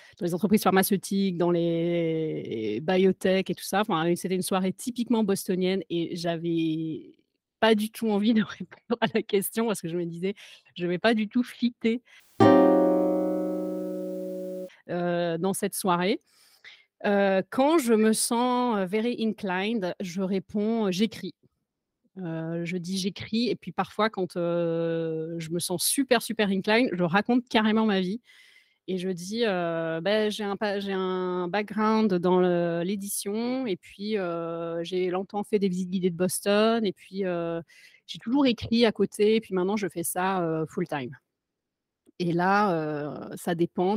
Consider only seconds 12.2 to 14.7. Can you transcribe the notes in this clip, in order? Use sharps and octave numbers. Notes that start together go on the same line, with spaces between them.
F#3 C4 D#4 F4 G4